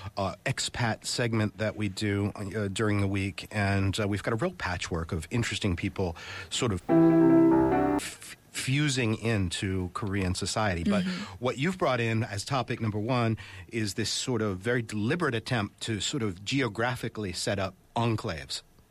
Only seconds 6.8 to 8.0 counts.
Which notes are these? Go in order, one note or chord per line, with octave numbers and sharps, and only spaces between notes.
E3 E4 G4
E4
C3
E4
C2
D4 F#4